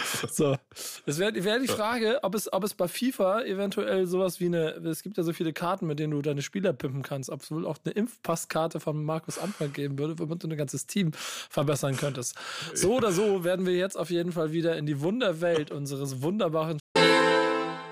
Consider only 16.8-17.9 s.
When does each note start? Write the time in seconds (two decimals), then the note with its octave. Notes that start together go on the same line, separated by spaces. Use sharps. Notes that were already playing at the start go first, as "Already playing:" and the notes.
16.96 E3 C4 A4